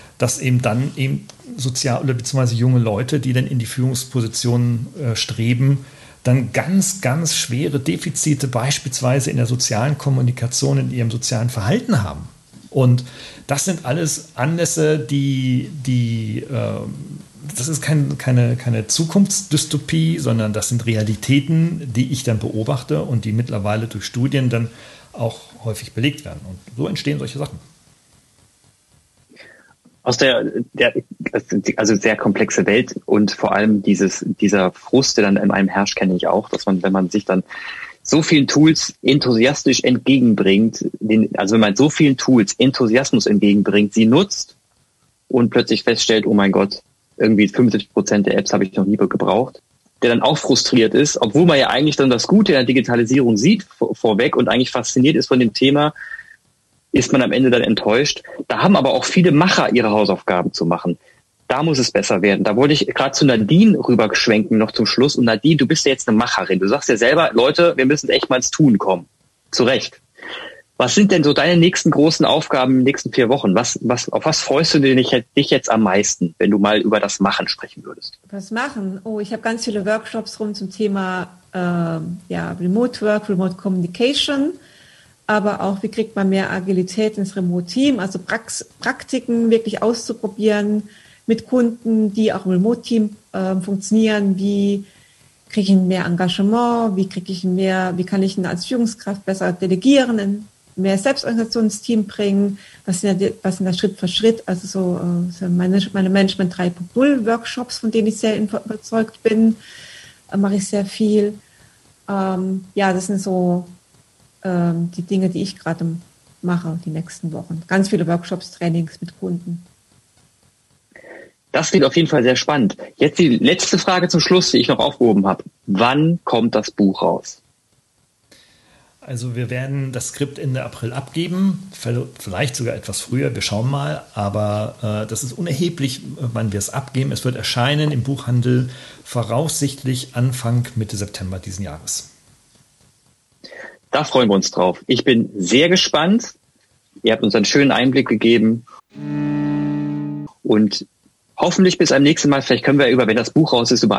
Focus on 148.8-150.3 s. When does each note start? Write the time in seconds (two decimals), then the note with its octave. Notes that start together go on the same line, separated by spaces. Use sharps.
148.95 D3 G#3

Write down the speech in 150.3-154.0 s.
und hoffentlich bis am nächsten Mal, vielleicht können wir über, wenn das Buch raus ist, über